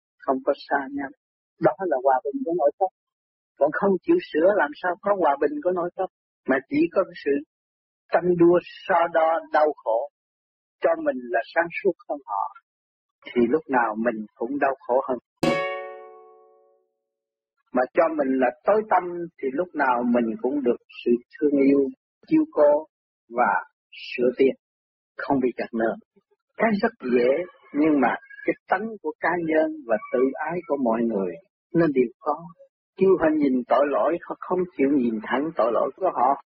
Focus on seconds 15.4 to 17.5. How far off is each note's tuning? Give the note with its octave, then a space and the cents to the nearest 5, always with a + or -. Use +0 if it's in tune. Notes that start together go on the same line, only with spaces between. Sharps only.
F#4 +0 A4 +0 C#5 +15